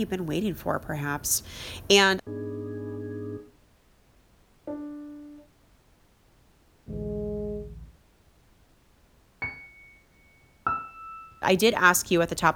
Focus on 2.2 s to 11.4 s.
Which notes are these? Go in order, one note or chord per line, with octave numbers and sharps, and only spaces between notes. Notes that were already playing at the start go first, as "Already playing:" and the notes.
G#2 B3 D4 D#4 G#4
D4
A1 D2 G#3
C#7
E6